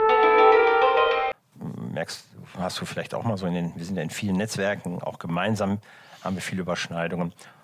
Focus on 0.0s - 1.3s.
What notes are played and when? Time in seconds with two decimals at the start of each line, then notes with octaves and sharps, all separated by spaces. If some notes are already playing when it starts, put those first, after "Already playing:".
Already playing: A4
0.09 B3
0.23 E4
0.38 G4
0.52 G4 A#4
0.67 G4
0.82 A#4 C5
0.97 D#5
1.11 C4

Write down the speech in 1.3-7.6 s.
hm, merkst, hast du vielleicht auch mal so in den, wir sind ja in vielen Netzwerken, auch gemeinsam haben wir viele Überschneidungen.